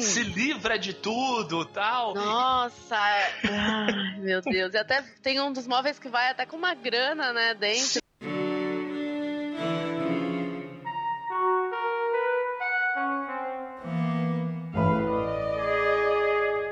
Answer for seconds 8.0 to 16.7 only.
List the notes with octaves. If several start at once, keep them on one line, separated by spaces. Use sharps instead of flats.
D3 F#3
D4
D3 E3 E4
C#3 F3
A#5
F#4
A#4
B4
F#5
C#4
C4
E3 A#3 B3
A1 A2 B4 F5 B5
D5 D#5
G#4